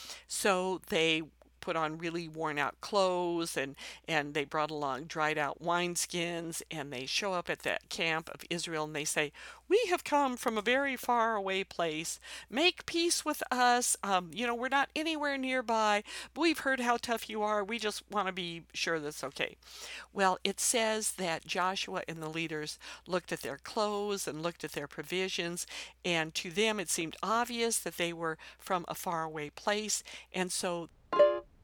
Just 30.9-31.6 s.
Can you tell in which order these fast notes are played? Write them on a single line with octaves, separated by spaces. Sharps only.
F4 G#4 D5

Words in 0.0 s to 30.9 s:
So they put on really worn out clothes and and they brought along dried out wineskins and they show up at the camp of Israel and they say we have come from a very far away place. Make peace with us. Um, you know we're not anywhere nearby. But we've heard how tough you are. We just want to be sure that's okay. Well it says that Joshua and the leaders looked at their clothes and looked at their provisions and to them it seemed obvious that they were from a faraway place and so